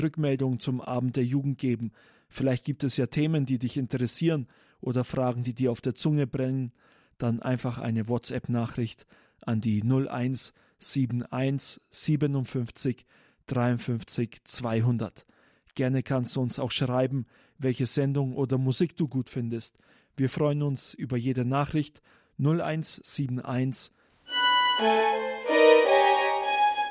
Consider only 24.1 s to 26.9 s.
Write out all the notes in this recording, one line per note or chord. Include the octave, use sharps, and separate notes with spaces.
B5 F#6
A3 A4 G#5
C5
D#4 A#4 B4 D5 D#5
G4 C#5 D#5 G#5 A#5
G#5